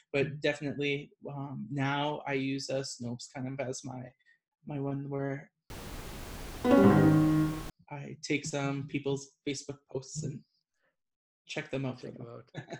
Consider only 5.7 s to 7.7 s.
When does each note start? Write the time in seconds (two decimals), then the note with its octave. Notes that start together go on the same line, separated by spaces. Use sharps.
6.64 B3
6.71 C#4
6.77 G3
6.84 G#2
6.90 D#3